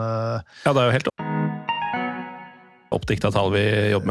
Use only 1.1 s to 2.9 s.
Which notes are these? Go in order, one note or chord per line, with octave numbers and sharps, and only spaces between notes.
D#3 G#3 B3 A#5
A#5
G#5
F#3 B3 F#5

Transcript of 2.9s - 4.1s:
oppdikta tall vi jobber